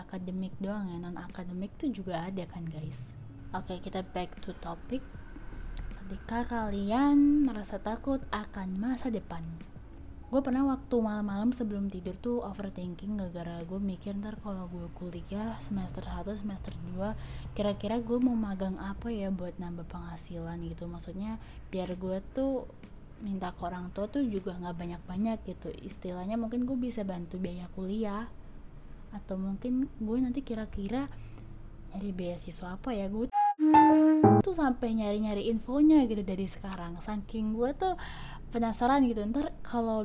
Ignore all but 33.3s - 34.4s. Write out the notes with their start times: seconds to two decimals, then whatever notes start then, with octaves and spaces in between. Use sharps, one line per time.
33.34 G#5
33.59 D#4
33.74 A5
33.90 D#5
34.23 A2 G#3 G5